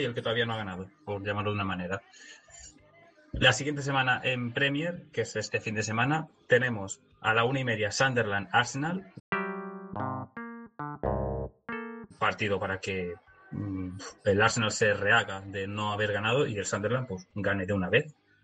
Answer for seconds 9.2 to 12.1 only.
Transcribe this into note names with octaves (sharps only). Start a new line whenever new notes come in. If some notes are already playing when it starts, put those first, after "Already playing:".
F#3 G3 G4 E5 A#5
G#2 C3
A#3
D3
C2 G#2
A#3 A4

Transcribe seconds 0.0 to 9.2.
el que todavía no ha ganado, por llamarlo de una manera. La siguiente semana en Premier, que es este fin de semana, tenemos a la una y media Sunderland Arsenal,